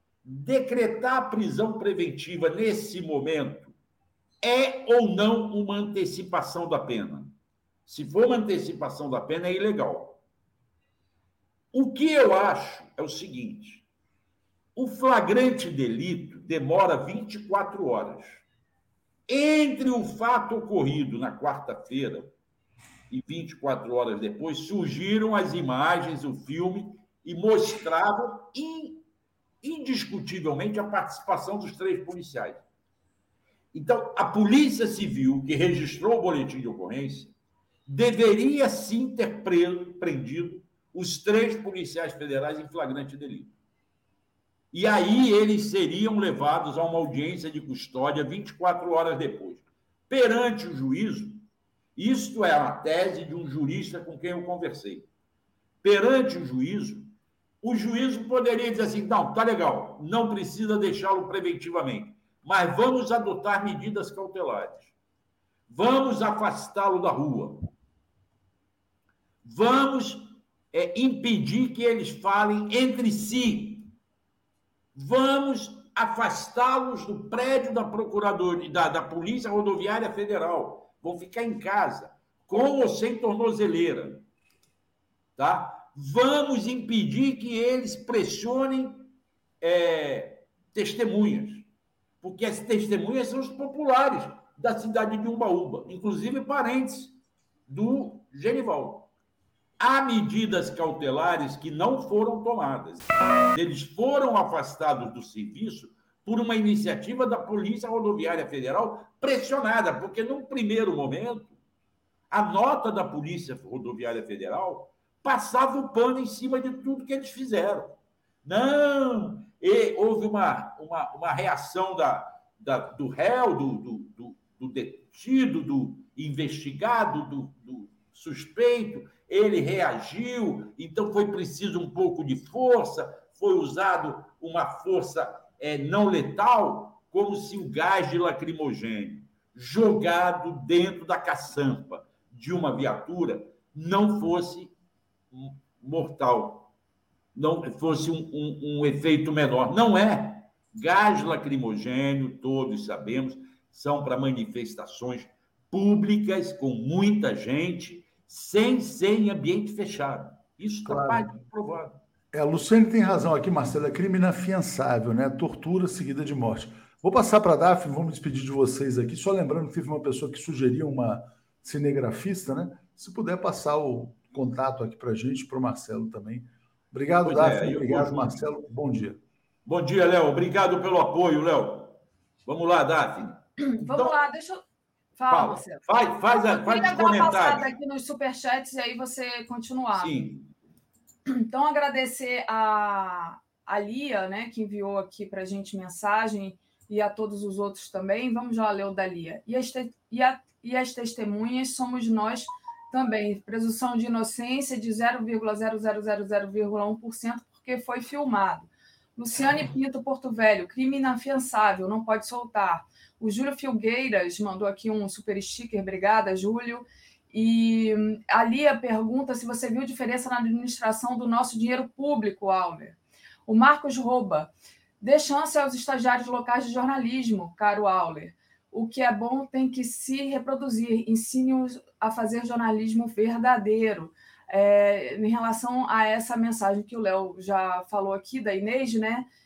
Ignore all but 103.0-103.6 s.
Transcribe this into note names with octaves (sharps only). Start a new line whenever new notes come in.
E5
F#3 B3
D#5